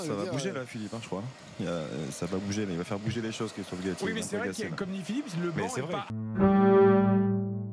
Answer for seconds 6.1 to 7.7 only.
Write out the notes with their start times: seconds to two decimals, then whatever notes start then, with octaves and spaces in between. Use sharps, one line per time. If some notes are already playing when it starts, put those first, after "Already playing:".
Already playing: A2
6.38 G3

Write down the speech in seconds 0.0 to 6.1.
Ça va dire, bouger euh, là, Philippe, hein, je crois. Il y a- euh, ça va bouger, là. il va faire bouger les choses, Christophe Galtier. Oui, mais c'est vrai que, comme dit Philippe, le Mais banc c'est n'est vrai, pas